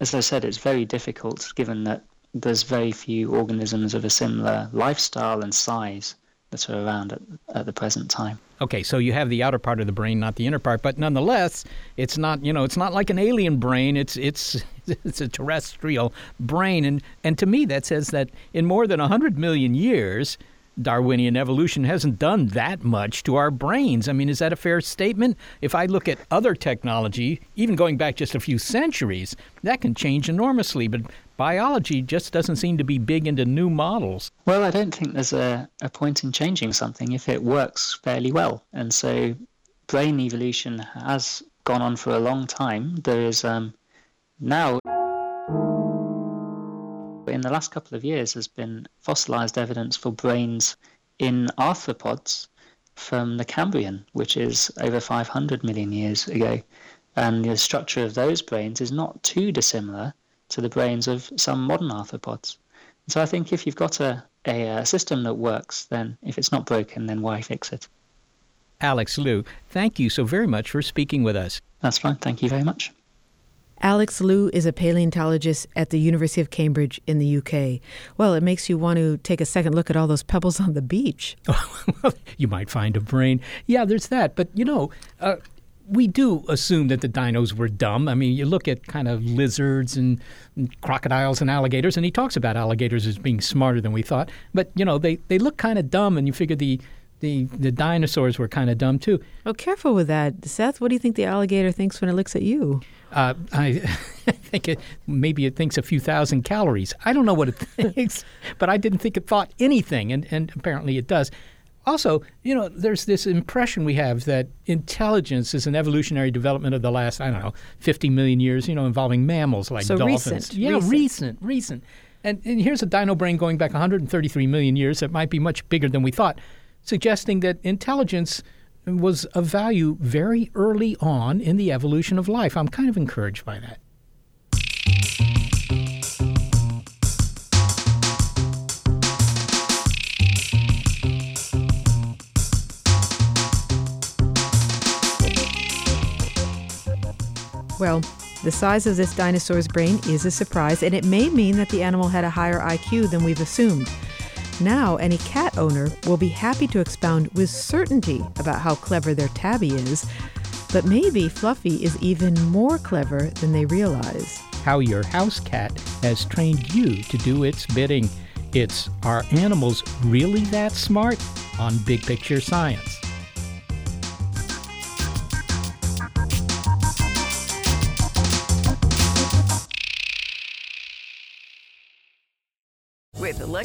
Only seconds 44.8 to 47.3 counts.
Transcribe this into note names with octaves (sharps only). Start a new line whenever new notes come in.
F#4 F5 G#5
D#3 G#3 A3 E4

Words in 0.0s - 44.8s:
as I said, it's very difficult given that there's very few organisms of a similar lifestyle and size that are around at, at the present time. Okay, so you have the outer part of the brain, not the inner part, but nonetheless, it's not you know it's not like an alien brain. It's it's it's a terrestrial brain, and and to me that says that in more than hundred million years, Darwinian evolution hasn't done that much to our brains. I mean, is that a fair statement? If I look at other technology, even going back just a few centuries, that can change enormously. But biology just doesn't seem to be big into new models. Well, I don't think there's a, a point in changing something if it works fairly well. And so brain evolution has gone on for a long time. There is um, now,